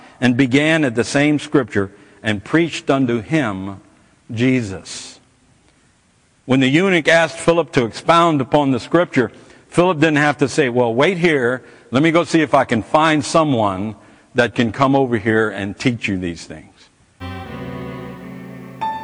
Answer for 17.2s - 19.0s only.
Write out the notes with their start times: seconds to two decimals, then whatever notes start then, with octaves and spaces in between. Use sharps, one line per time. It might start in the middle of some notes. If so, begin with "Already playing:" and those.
Already playing: F#2 C4 G4
17.47 D2 C3 F#3 B3 F#4
18.18 C3 F#3 A3
18.81 A5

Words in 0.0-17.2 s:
and began at the same scripture and preached unto him Jesus. When the eunuch asked Philip to expound upon the scripture, Philip didn't have to say, well, wait here. Let me go see if I can find someone that can come over here and teach you these things.